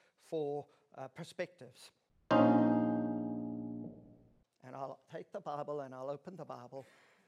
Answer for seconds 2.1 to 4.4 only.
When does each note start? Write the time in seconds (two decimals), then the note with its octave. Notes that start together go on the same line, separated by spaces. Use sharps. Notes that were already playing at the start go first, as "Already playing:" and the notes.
2.31 A#1 C#4 D#4 C5